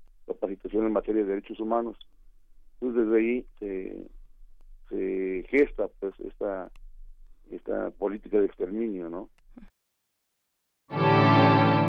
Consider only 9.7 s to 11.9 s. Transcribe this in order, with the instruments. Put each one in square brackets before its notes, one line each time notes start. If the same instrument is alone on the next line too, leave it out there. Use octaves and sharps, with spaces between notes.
[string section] A2 D3 E3 C#4 G4 A4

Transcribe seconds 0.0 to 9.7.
capacitación en materia de derechos humanos. Entonces desde ahí se, se gesta pues esta esta política de exterminio, ¿no?